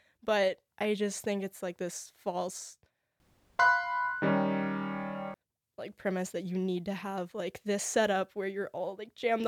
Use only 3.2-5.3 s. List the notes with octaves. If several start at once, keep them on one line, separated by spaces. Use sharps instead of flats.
F5 B5 C6 F#6
D#3 G3 C#4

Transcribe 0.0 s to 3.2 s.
But I just think it's like this false